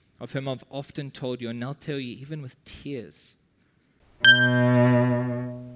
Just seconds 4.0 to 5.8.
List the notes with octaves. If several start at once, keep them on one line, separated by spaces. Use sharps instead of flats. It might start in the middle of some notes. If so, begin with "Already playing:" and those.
B2 G6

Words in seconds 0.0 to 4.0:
of whom I've often told you, and I'll tell you even with tears,